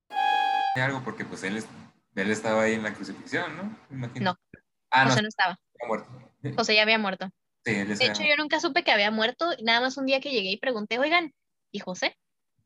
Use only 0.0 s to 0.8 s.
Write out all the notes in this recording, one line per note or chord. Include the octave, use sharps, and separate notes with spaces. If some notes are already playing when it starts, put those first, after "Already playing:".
G5 G#5